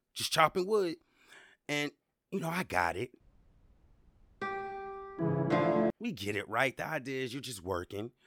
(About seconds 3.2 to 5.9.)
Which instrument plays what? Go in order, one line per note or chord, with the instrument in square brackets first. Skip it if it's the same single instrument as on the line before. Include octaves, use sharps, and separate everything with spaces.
[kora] G4
[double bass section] G#2 C#3 E3 [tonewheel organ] E4
[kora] D3 F3 [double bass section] A3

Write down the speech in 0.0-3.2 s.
Just chopping wood. And you know, I got it.